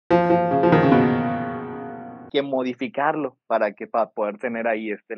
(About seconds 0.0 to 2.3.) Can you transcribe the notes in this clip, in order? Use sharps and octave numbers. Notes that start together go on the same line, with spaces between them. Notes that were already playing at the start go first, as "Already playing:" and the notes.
F3
F3
C#3
F3
D#3
C#3
B2